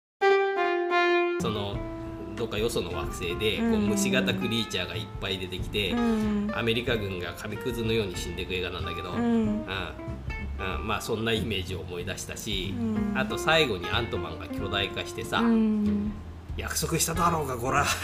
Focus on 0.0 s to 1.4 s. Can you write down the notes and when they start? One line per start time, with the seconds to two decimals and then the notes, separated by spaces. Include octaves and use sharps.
0.22 G4
0.57 F4
0.91 F4